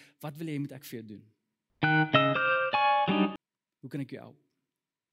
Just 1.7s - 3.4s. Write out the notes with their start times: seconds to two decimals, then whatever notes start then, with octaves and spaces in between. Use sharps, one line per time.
1.83 D#3 G5 F#6
2.14 C#3 D#5 E6
2.35 C5 D6 F6 G6
2.73 D5 G#5 C#6
3.08 F#3 G3 D4 D#4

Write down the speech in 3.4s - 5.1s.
Hoe kan ek jou help?